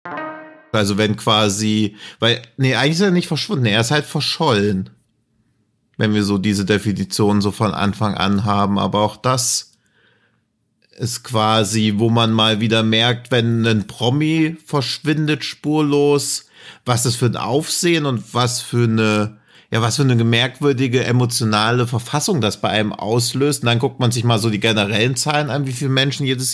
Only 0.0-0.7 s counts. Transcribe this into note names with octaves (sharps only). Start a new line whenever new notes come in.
F3
D3
D#4